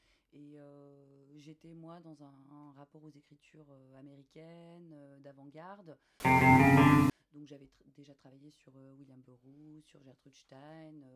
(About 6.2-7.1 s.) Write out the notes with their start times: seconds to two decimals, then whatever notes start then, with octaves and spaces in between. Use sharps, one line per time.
6.24 F2 C3
6.41 C3
6.48 G1
6.59 C#3
6.72 C3
6.77 D3